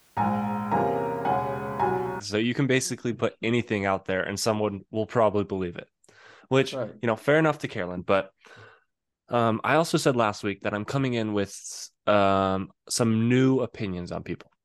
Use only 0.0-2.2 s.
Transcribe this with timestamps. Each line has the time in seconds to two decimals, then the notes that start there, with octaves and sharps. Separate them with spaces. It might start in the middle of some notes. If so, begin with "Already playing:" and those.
0.17 A#1 G#2 F3 G#5 A#5
0.71 E2 C3 F3 A#3 C#4 G#5 A#5
1.25 E1 D#2 C#3 F#5 G#5
1.79 C2 B2 F#3 G#5 A#5